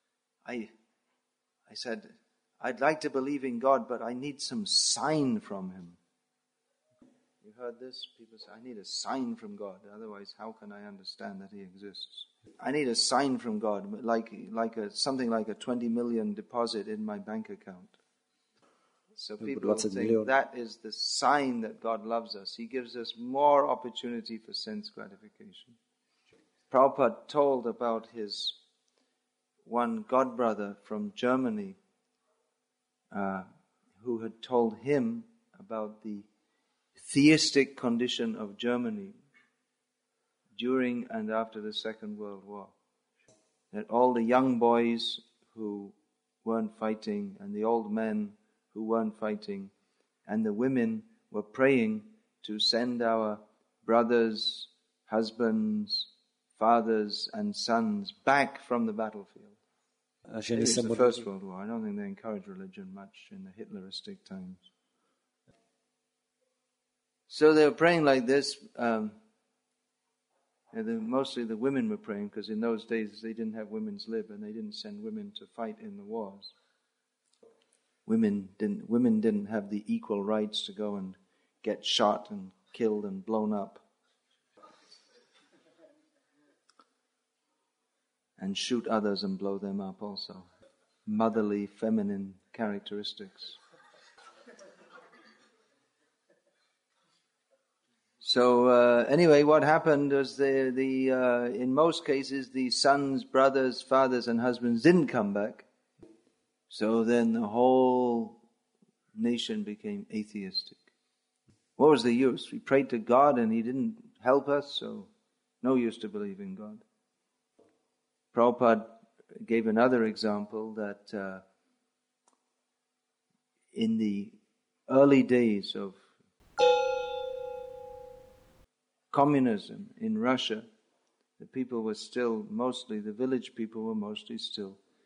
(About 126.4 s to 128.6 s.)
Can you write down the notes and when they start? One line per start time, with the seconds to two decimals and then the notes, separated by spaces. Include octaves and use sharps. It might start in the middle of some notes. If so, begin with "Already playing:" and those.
126.58 B4 C5 G#5 F6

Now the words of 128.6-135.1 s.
communism in Russia, the people were still mostly, the village people were mostly still